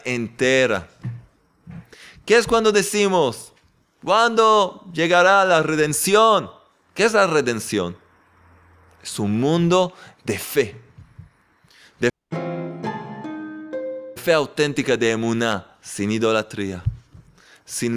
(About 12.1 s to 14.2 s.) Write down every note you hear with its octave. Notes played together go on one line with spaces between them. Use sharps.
E3 F#3 G#3 C4 C#4 F4
C#2 G#3 G#4 G5 A5
D#4
C5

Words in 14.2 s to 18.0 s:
fe auténtica de emuná, sin idolatría, sin